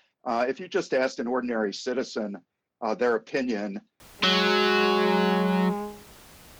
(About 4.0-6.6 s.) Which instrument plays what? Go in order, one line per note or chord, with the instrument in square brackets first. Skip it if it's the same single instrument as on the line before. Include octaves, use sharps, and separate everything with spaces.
[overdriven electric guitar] F#3 [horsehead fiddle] G#3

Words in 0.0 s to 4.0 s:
Uh, if you just asked an ordinary citizen uh, their opinion